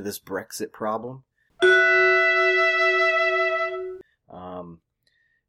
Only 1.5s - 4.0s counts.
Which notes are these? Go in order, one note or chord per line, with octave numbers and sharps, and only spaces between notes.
F#4 E5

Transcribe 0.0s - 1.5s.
this Brexit problem.